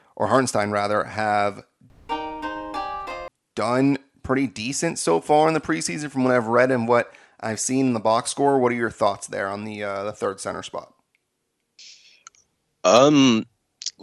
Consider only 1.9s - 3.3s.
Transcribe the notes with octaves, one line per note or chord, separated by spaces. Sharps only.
D#4 A#4 D5 G5
D#4 G#4 C5
G4 D5 G#5
F4 C5 D#5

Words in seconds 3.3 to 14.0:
done pretty decent so far in the preseason from what I've read and what I've seen in the box score. What are your thoughts there on the uh, the third center spot? Um,